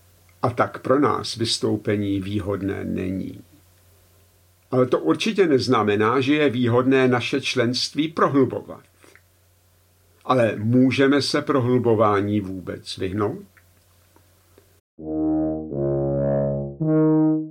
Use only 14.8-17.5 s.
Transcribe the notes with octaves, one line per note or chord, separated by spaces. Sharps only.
D#2
C#2
D#3